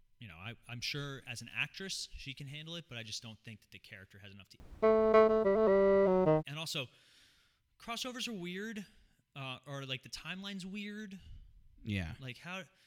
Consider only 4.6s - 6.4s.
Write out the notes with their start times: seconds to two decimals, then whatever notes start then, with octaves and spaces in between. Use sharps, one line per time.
4.82 A3
5.13 A3
5.29 A3
5.44 G3
5.56 A3
5.67 G3
6.06 F#3
6.26 D#3